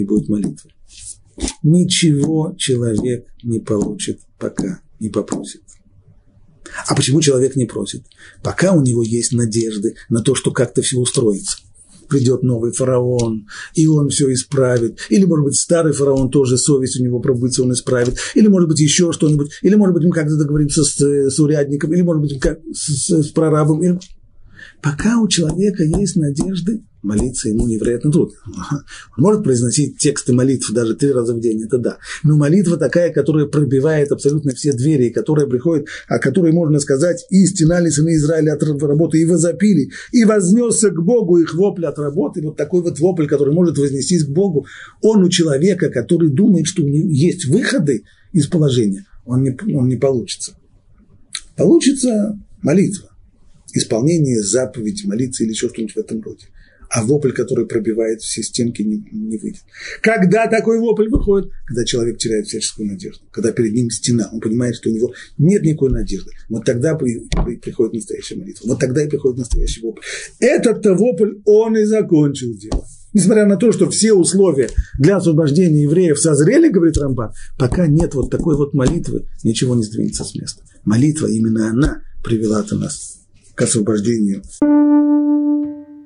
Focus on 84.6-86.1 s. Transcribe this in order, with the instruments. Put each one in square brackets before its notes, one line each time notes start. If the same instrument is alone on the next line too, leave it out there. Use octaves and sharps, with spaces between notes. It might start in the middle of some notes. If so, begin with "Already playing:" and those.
[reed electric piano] D4